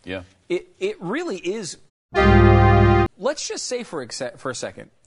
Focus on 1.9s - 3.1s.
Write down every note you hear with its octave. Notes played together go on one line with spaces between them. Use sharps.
C2 G#2 F4 G4 D#5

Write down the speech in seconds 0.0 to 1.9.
Yeah. It, it really is.